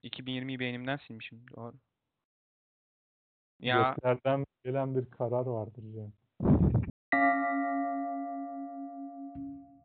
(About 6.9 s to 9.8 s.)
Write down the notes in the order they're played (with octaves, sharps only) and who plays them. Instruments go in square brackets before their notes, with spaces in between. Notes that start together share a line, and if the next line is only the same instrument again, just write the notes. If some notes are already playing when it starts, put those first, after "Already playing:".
[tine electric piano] C#4 F5 D6 A#6 B6